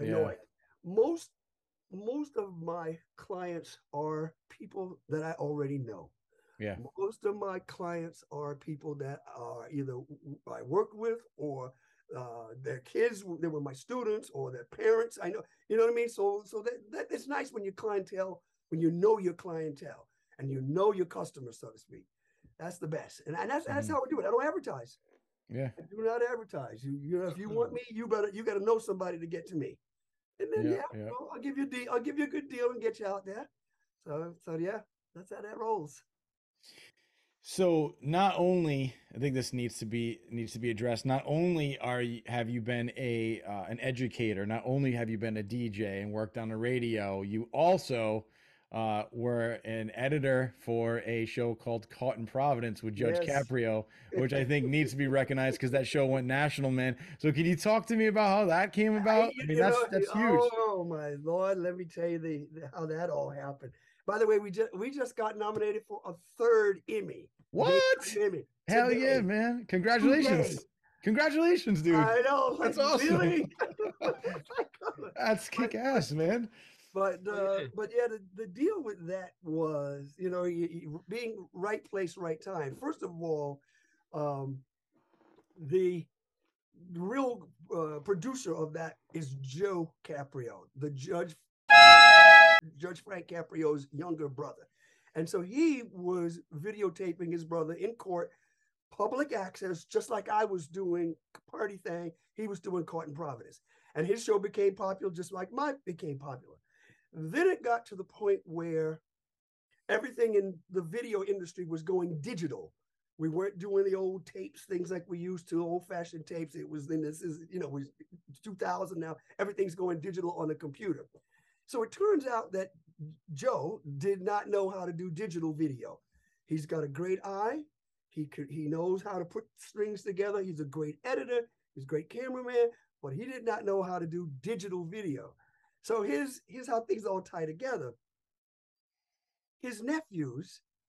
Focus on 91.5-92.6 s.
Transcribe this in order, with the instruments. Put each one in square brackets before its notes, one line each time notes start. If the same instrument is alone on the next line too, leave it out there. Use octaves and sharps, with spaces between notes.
[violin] F5 E6 [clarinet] G#5
[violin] E5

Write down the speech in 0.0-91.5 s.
annoying. Most most of my clients are people that I already know. Yeah. Most of my clients are people that are either I work with or uh, their kids, they were my students or their parents. I know, you know what I mean? So, so that, that it's nice when your clientele, when you know your clientele and you know your customers, so to speak. That's the best. And, and that's, that's Mhm. how we do it. I don't advertise. Yeah. I do not advertise. You, you know, if you want me, you better, you got to know somebody to get to me. And then, Yeah, yeah, yeah. well, I'll give you a deal. I'll give you a good deal and get you out there. So, so yeah, that's how that rolls. So not only I think this needs to be needs to be addressed. Not only are you, have you been a uh, an educator, not only have you been a DJ and worked on the radio, you also uh, were an editor for a show called Caught in Providence with Judge Yes. Caprio, which I think needs to be recognized because that show went national, man. So can you talk to me about how that came about? you- I mean, that's know, that's huge. Oh my lord, let me tell you the- how that all happened. By the way, we just we just got nominated for a third Emmy. What? Emmy. Hell today. yeah, man! Congratulations, Today. congratulations, dude. I know. That's like, awesome. Really? That's kick ass, man. but Oh, uh, yeah. but yeah, the, the deal with that was, you know, you, you- being right place, right time. First of all, um, the real uh, producer of that is Joe Caprio, the judge,